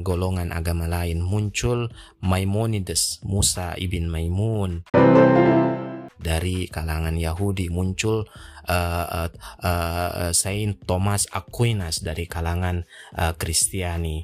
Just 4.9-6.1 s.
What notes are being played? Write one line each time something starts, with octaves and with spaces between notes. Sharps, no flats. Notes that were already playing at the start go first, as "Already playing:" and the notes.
C3 E3 G3 C4 B4 D5
A4 C5
F4
E4